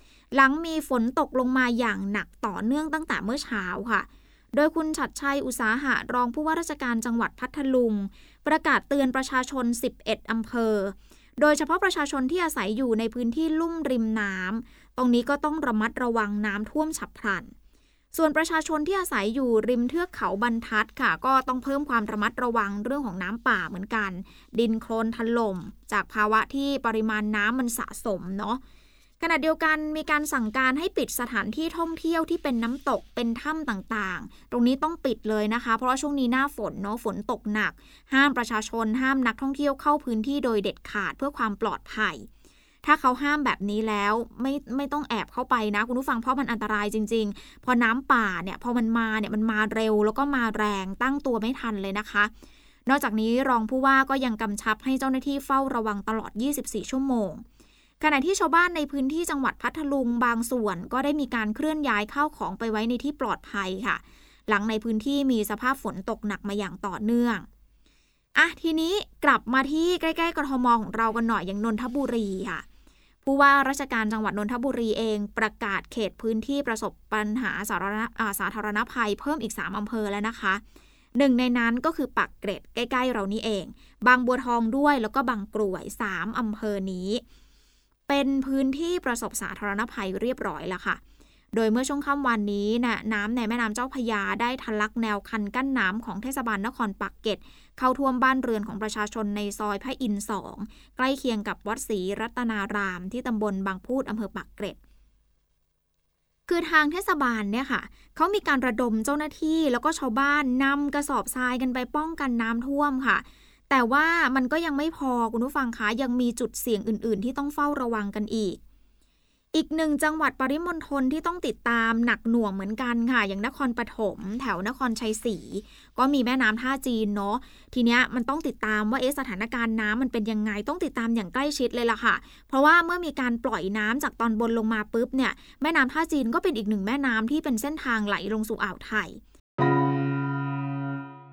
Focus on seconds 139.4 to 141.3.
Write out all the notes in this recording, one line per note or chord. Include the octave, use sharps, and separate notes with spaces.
C#3 F4 F#5 B5 A#6